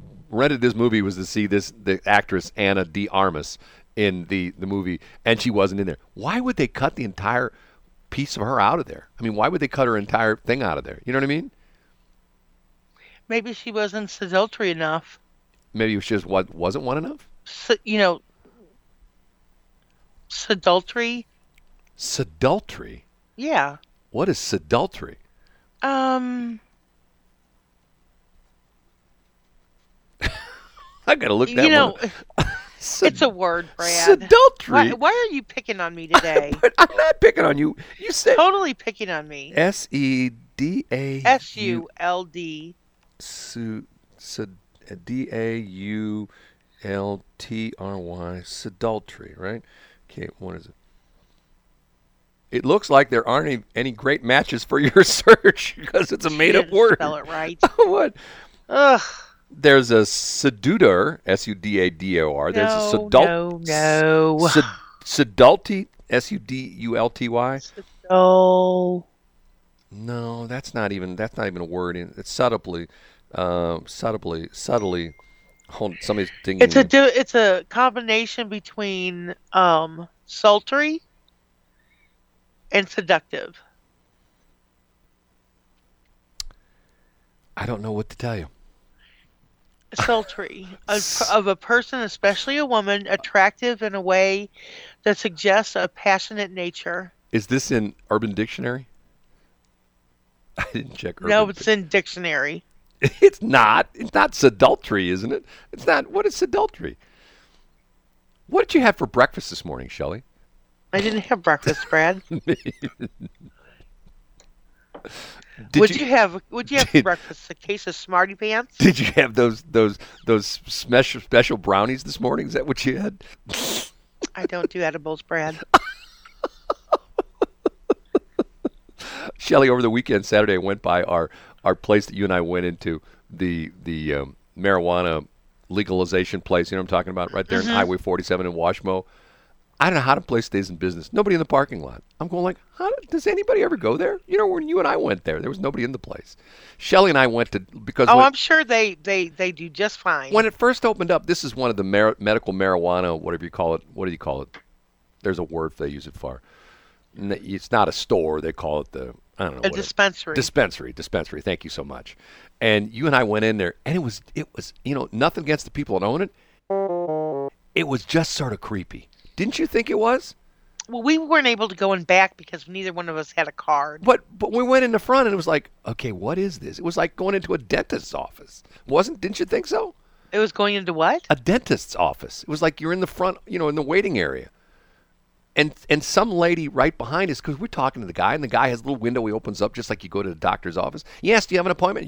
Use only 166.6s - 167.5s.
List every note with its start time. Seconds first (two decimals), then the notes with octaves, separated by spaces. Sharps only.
166.70 G3
166.89 F3
167.07 D#3
167.32 C#3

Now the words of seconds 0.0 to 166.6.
rented this movie was to see this the actress Ana de Armas in the the movie, and she wasn't in there. Why would they cut the entire piece of her out of there? I mean, why would they cut her entire thing out of there? You know what I mean? Maybe she wasn't seductory enough. Maybe she just wasn't one enough. Se- you know, seductory. Sedultery. Yeah. What is sedultery? Um. I gotta look that you know, one. up. Sed- it's a word, Brad. Sedultery. Why, why are you picking on me today? But I'm not picking on you. You said totally picking on me. S E D A S U L D. Sed, D A U L T R Y, sedultery, right? Okay, what is it? It looks like there aren't any, any great matches for your search because it's a made up word. Spell it right. what? Ugh. There's a sedutor, S U D A D O R. There's a sedult, no, no. sed, sedulty, S U D U L T Y. Oh. No, that's not even that's not even a word. In, it's subtly, uh, subtly, subtly. Hold, somebody's dinging It's a do, it's a combination between um sultry and seductive. I don't know what to tell you. Sultry of, of a person, especially a woman, attractive in a way that suggests a passionate nature. Is this in Urban Dictionary? I didn't check. Urban No, it's Dic- in dictionary. it's not. It's not sedultery, isn't it? It's not. What is sedultery? What did you have for breakfast this morning, Shelley? I didn't have breakfast, Brad. Did would you, you, have would you have did- breakfast a case of Smarty Pants? did you have those those those special special brownies this morning? Is that what you had? I don't do edibles, Brad. Shelly, over the weekend, Saturday, I went by our, our place that you and I went into, the the um, marijuana legalization place. You know what I'm talking about? Right there in Highway 47 in Washmo. I don't know how the place stays in business. Nobody in the parking lot. I'm going like, how does anybody ever go there? You know, when you and I went there, there was nobody in the place. Shelly and I went to because Oh, when, I'm sure they, they, they do just fine. when it first opened up, this is one of the mar- medical marijuana, whatever you call it. What do you call it? There's a word they use it for. It's not a store. They call it the I don't know. a what it- dispensary. Dispensary, dispensary. Thank you so much. And you and I went in there, and it was, it was, you know, nothing against the people that own it.